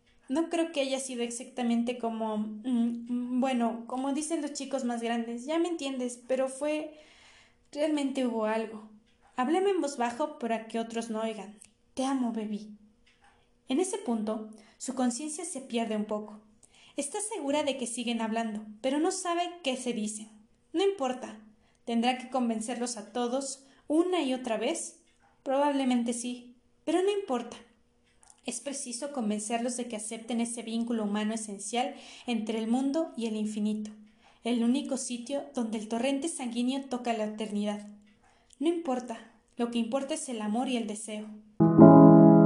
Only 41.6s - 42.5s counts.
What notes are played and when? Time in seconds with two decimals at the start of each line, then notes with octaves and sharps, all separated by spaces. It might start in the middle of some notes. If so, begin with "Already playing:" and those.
Already playing: E3 G#3
41.78 E3 G#3 C#4 E4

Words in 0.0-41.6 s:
No creo que haya sido exactamente como. Mm, bueno, como dicen los chicos más grandes, ya me entiendes, pero fue. Realmente hubo algo. Háblame en voz bajo para que otros no oigan. Te amo, baby. En ese punto, su conciencia se pierde un poco. Está segura de que siguen hablando, pero no sabe qué se dicen. No importa. ¿Tendrá que convencerlos a todos una y otra vez? Probablemente sí, pero no importa. Es preciso convencerlos de que acepten ese vínculo humano esencial entre el mundo y el infinito, el único sitio donde el torrente sanguíneo toca la eternidad. No importa, lo que importa es el amor y el deseo.